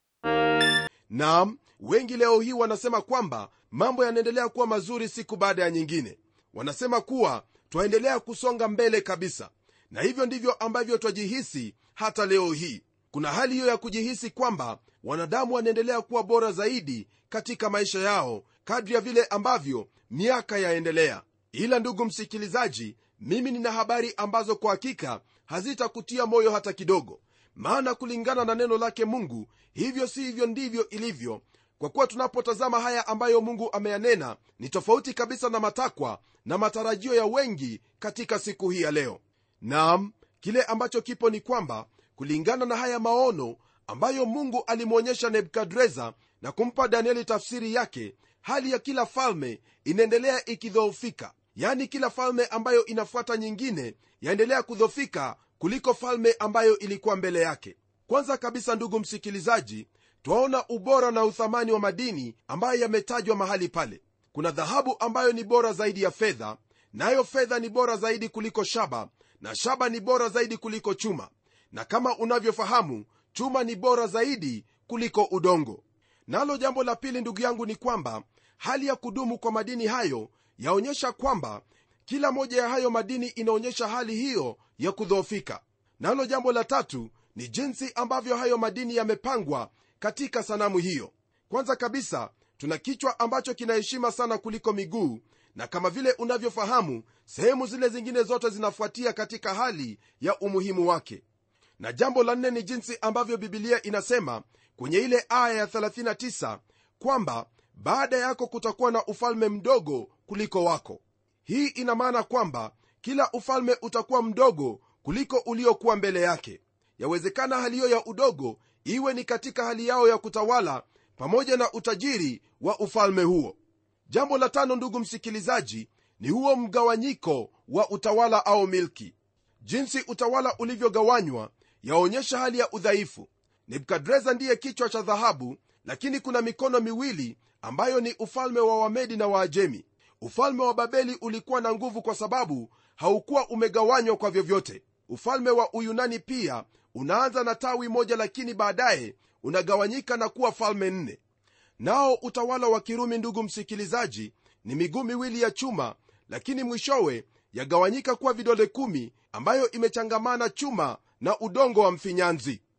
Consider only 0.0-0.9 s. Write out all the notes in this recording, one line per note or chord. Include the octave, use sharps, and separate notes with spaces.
D#2 A#3
A6